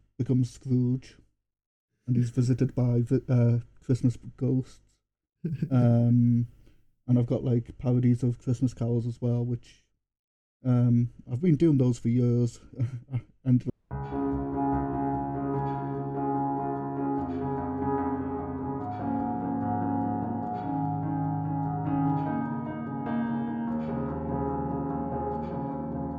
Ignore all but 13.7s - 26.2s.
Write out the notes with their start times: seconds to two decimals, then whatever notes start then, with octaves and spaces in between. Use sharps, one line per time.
13.91 C#2
14.12 C#3 G#3 C#4 F4
14.32 C#2
14.52 C#3 G#3 C#4 F4
14.72 C#2
14.93 C#3 G#3 C#4 F4
15.13 C#2
15.34 C#3 G#3 C#4 F4
15.54 C#3
15.75 G#3 C#4 F4
15.95 C#3
16.14 G#3 C#4 F4
16.35 C#3
16.56 G#3 C#4 F4
16.76 C#3
16.97 G#3 C#4 F4
17.17 F2
17.38 C#3 G#3
17.58 F2
17.78 C#3 G#3
17.98 F2
18.18 C#3 G#3
18.39 F2
18.59 C#3 G#3
18.79 G#2
18.99 F3 A#3 C#4
19.20 G#2
19.41 F3 A#3 C#4
19.61 G#2
19.81 F3 A#3 C#4
20.02 G#2
20.22 F3 A#3 C#4
20.42 G#2
20.63 D#3 C#4
20.83 G#2
21.03 D#3 C#4
21.24 G#2
21.44 D#3 C#4
21.65 G#2
21.85 D#3 C#4
22.05 C#3
22.26 A#3 D#4
22.45 C#3
22.66 A#3 D#4
22.87 C#3
23.06 A#3 D#4
23.28 C#3
23.47 A#3 D#4
23.67 D#2
23.88 C#3 F3 G#3
24.08 D#2
24.29 C#3 F3 G#3
24.49 D#2
24.70 C#3 F3 G#3
24.90 D#2
25.10 C#3 F3 G#3
25.31 D#2
25.51 C#3 F3
25.71 D#2
25.91 C#3 F3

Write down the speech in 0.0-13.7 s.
becomes Scrooge, and he's visited by uh, Christmas ghosts. Um, and I've got like parodies of Christmas carols as well, which um, I've been doing those for years. I ended